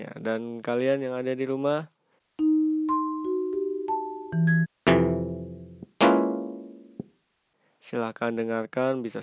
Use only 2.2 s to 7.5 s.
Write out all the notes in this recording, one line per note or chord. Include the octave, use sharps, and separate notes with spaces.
D#4
C6
F#4
G4
A5
E3
G#6
F2 C3 E3
G#3 A#3 C#4 E4 F4 B4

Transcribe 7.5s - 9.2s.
silahkan dengarkan. Bisa